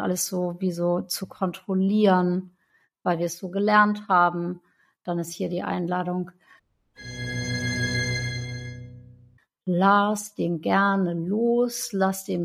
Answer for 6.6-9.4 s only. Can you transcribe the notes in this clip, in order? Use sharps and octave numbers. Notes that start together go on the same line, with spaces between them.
A#1 F#2 B2 G#6 C7